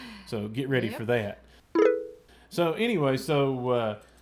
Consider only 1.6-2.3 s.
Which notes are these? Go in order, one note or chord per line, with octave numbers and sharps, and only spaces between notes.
E4 G#4 A4 B4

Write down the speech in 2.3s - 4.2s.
So anyway, so uh,